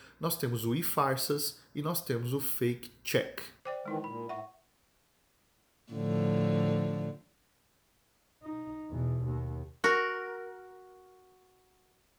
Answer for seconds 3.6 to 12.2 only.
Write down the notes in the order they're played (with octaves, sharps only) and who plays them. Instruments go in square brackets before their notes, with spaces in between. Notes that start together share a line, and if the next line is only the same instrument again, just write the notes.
[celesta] C5 [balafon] D5 G5 D6
[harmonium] D#3 E3 [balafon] G#3 D#4 E4
[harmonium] A#2 [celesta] B5
[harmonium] A2 [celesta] E5 [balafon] F#5 C#6
[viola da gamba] A2 D3 F3
[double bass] D#4
E2 B2
D#2
[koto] F#4 A#4